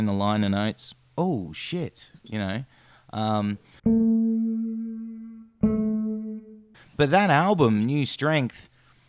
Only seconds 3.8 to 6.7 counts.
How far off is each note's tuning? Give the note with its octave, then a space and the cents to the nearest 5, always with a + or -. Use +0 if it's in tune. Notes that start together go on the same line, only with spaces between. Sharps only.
A3 +40
A3 -25